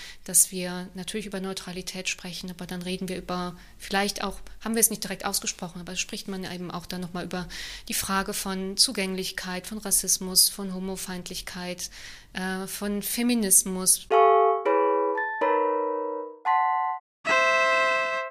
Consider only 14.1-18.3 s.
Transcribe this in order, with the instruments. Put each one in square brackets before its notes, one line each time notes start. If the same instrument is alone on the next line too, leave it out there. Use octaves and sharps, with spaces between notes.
[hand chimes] G4 A4 F5 G#5 C#6 E6
E4 G#4 B4 C#5 B5
A5 A6
D#4 A#4 B4 C#5 A#5 B5
F#5 A5 C6 B6
[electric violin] C5 E5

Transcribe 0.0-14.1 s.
dass wir natürlich über Neutralität sprechen, aber dann reden wir über, vielleicht auch, haben wir es nicht direkt ausgesprochen, aber spricht man eben auch dann nochmal über die Frage von Zugänglichkeit, von Rassismus, von Homofeindlichkeit, äh, von Feminismus